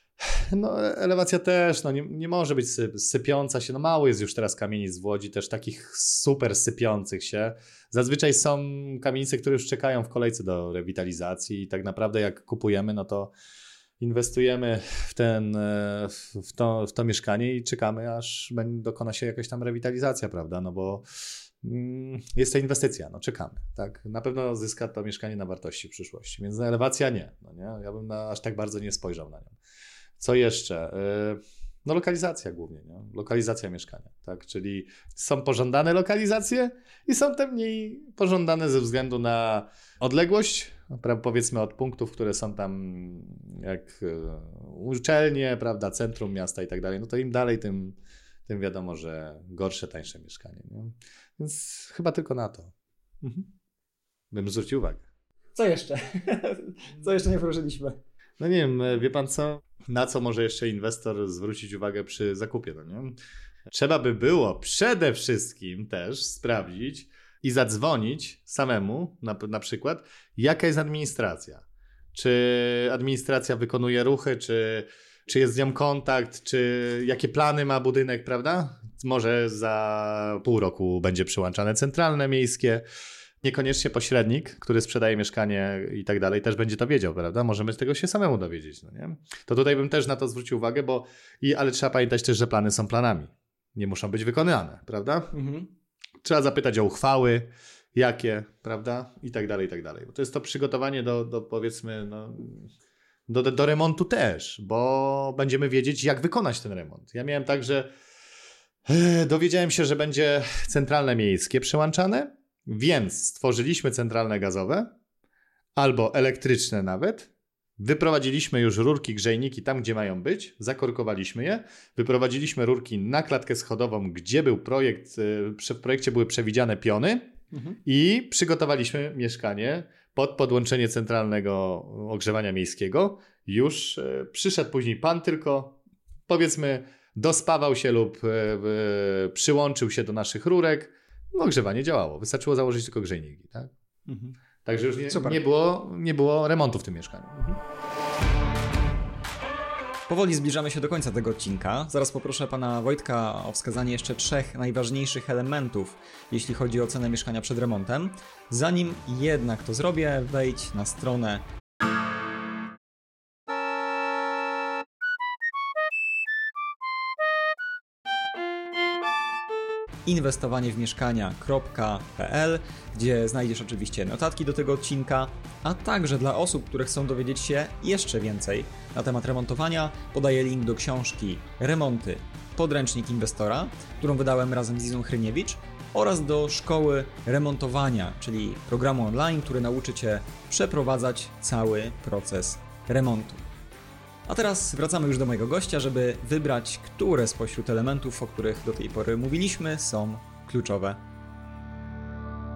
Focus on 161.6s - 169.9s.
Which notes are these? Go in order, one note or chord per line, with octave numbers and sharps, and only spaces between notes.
F#1 A2 D6 D#6 F6 G#6
C#4 A#4 A5 E6
F#6
B5
A#6
C#6
D#5
E7
A6
D6
C6
D#5
F#6
G5
F4
F4 C6
A5 D6
A4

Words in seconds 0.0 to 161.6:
no, elewacja też, no, nie, nie może być syp, sypiąca się. No, mało jest już teraz kamienic w Łodzi, też takich super sypiących się. Zazwyczaj są kamienice, które już czekają w kolejce do rewitalizacji i tak naprawdę jak kupujemy, no to inwestujemy w, ten, e, w, to, w to mieszkanie i czekamy, aż dokona się jakaś tam rewitalizacja, prawda? No bo mm, jest to inwestycja, no czekamy, tak? Na pewno zyska to mieszkanie na wartości w przyszłości, więc elewacja nie, no nie? Ja bym na, aż tak bardzo nie spojrzał na nią. Co jeszcze? Y, no lokalizacja głównie, nie? lokalizacja mieszkania, tak? Czyli są pożądane lokalizacje i są te mniej pożądane ze względu na odległość, powiedzmy od punktów, które są tam jak y, uczelnie, prawda, centrum miasta i tak dalej, no to im dalej, tym, tym wiadomo, że gorsze, tańsze mieszkanie. Nie? Więc chyba tylko na to mhm. bym zwrócił uwagę. Co jeszcze? Co jeszcze nie poruszyliśmy? No nie wiem, wie pan co? Na co może jeszcze inwestor zwrócić uwagę przy zakupie, no nie? Trzeba by było przede wszystkim też sprawdzić i zadzwonić samemu, na, na przykład, jaka jest administracja. Czy administracja wykonuje ruchy, czy, czy jest z nią kontakt, czy jakie plany ma budynek, prawda? Może za pół roku będzie przyłączane centralne miejskie niekoniecznie pośrednik, który sprzedaje mieszkanie i tak dalej, też będzie to wiedział, prawda? Możemy z tego się samemu dowiedzieć, no nie? To tutaj bym też na to zwrócił uwagę, bo i, ale trzeba pamiętać też, że plany są planami. Nie muszą być wykonane, prawda? Mhm. Trzeba zapytać o uchwały, jakie, prawda? I tak dalej, i tak dalej. Bo to jest to przygotowanie do, do powiedzmy, no, do, do, remontu też, bo będziemy wiedzieć, jak wykonać ten remont. Ja miałem tak, że e, dowiedziałem się, że będzie centralne miejskie przyłączane, więc stworzyliśmy centralne gazowe albo elektryczne nawet. Wyprowadziliśmy już rurki, grzejniki tam, gdzie mają być, zakorkowaliśmy je. Wyprowadziliśmy rurki na klatkę schodową, gdzie był projekt, e, w projekcie były przewidziane piony mhm. i przygotowaliśmy mieszkanie pod podłączenie centralnego ogrzewania miejskiego. Już e, przyszedł później pan tylko, powiedzmy, dospawał się lub e, przyłączył się do naszych rurek no, ogrzewanie działało. Wystarczyło założyć tylko grzejniki, tak? Mhm. Także już nie, nie, było, nie było remontu w tym mieszkaniu. Mhm. Powoli zbliżamy się do końca tego odcinka. Zaraz poproszę pana Wojtka o wskazanie jeszcze trzech najważniejszych elementów, jeśli chodzi o cenę mieszkania przed remontem. Zanim jednak to zrobię, wejdź na stronę